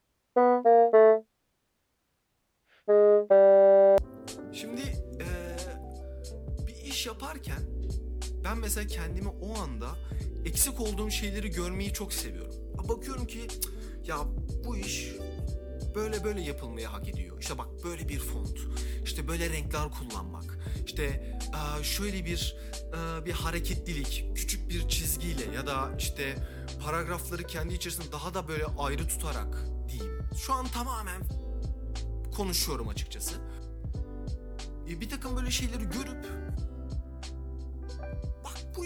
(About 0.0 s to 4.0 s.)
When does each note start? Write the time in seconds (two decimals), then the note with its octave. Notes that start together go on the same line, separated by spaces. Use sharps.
0.37 B3
0.65 A#3
0.93 A3
2.89 G#3
3.31 G3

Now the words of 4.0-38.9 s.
Şimdi ee, bir iş yaparken ben mesela kendimi o anda eksik olduğum şeyleri görmeyi çok seviyorum. Bakıyorum ki "Cık, ya bu iş böyle böyle yapılmayı hak ediyor. İşte bak böyle bir font, işte böyle renkler kullanmak, işte eee, şöyle bir eee, bir hareketlilik, küçük bir çizgiyle ya da işte paragrafları kendi içerisinde daha da böyle ayrı tutarak diyeyim. Şu an tamamen konuşuyorum açıkçası. E, Bir takım böyle şeyleri görüp bu